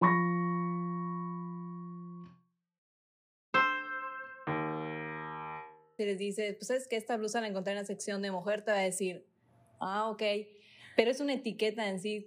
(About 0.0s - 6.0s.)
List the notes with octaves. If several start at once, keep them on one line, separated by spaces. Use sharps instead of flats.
F3 B5 C#6 A#6
C5 C6 E6
D#2